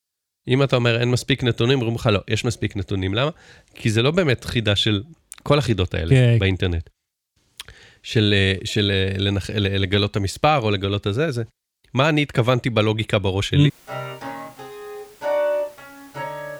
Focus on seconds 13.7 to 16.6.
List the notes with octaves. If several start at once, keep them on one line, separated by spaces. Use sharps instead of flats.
C3 G3 D#4 A#4
A#2 D#3 C#4
C4 G#4
D4 D#4 F#4 D5
C#4
D3 D#4 C#5